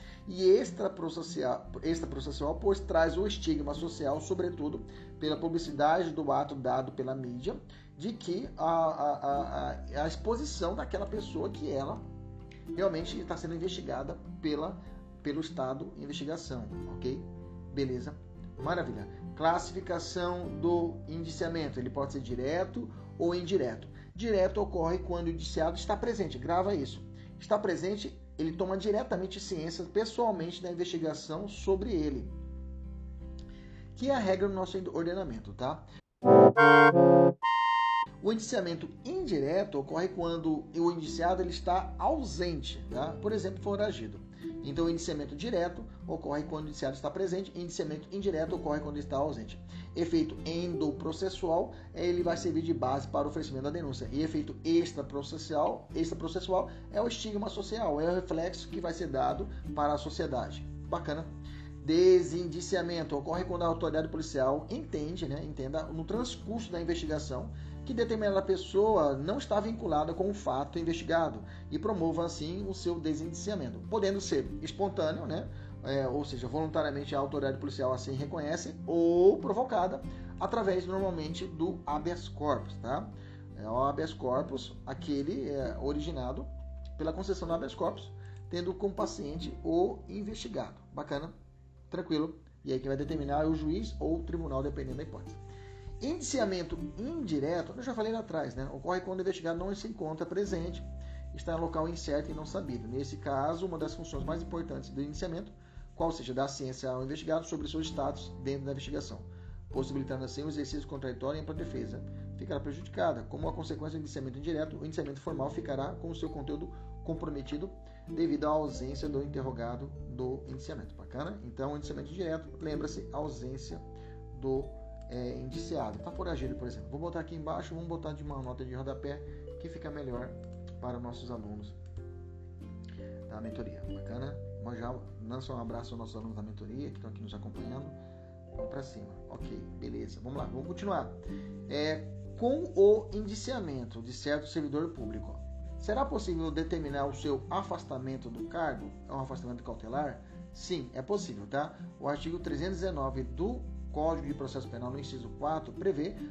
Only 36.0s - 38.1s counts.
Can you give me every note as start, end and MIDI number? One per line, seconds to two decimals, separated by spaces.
36.25 36.47 45
36.25 36.47 48
36.25 36.47 55
36.25 36.47 59
36.25 36.47 60
36.58 36.88 50
36.58 36.88 70
36.58 36.88 77
36.58 36.88 84
36.58 36.88 85
36.58 36.88 91
36.91 37.28 49
36.91 37.28 53
37.44 38.02 82
37.44 38.02 84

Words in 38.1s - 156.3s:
O indiciamento indireto ocorre quando o indiciado ele está ausente, tá? Por exemplo, foragido. Então, o indiciamento direto ocorre quando o indiciado está presente, e indiciamento indireto ocorre quando ele está ausente. Efeito endoprocessual, ele vai servir de base para o oferecimento da denúncia. E efeito extraprocessual, extraprocessual é o estigma social, é o reflexo que vai ser dado para a sociedade. Bacana? Desindiciamento ocorre quando a autoridade policial entende, né, entenda no transcurso da investigação que determinada pessoa não está vinculada com o fato investigado e promova assim o seu desindiciamento, podendo ser espontâneo, né, é, ou seja, voluntariamente a autoridade policial assim reconhece, ou provocada através normalmente do habeas corpus, tá? É o habeas corpus, aquele é, originado pela concessão do habeas corpus, tendo como paciente o investigado. Bacana? Tranquilo. E aí quem vai determinar é o juiz ou o tribunal, dependendo da hipótese. Indiciamento indireto, eu já falei lá atrás, né? Ocorre quando o investigado não se encontra presente, está em local incerto e não sabido. Nesse caso, uma das funções mais importantes do indiciamento, qual seja dar ciência ao investigado sobre seu status dentro da investigação, possibilitando assim o exercício contraditório em a defesa ficará prejudicada. Como a consequência do indiciamento indireto, o indiciamento formal ficará com o seu conteúdo comprometido devido à ausência do interrogado do indiciamento. Bacana? Então, o indiciamento direto, lembra-se, ausência do é, indiciado. Está foragido, por exemplo. Vou botar aqui embaixo, vamos botar de uma nota de rodapé que fica melhor para nossos alunos da mentoria. Bacana? Vamos já lança um abraço aos nossos alunos da mentoria que estão aqui nos acompanhando. Vamos para cima. Ok, beleza. Vamos lá, vamos continuar. É, com o indiciamento de certo servidor público, será possível determinar o seu afastamento do cargo? É um afastamento cautelar? Sim, é possível, tá? O artigo 319 do Código de Processo Penal, no inciso 4, prevê,